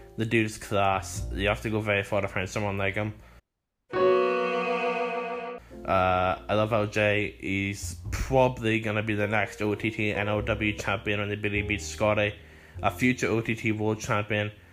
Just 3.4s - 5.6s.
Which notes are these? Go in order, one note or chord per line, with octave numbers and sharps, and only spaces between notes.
F#3 A#3 B3 F#4 C#5